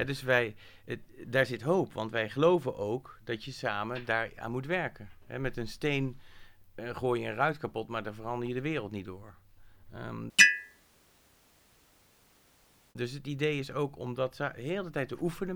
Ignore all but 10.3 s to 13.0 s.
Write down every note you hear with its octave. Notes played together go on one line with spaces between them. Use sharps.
G#6 A6 B6 D#7 E7 F#7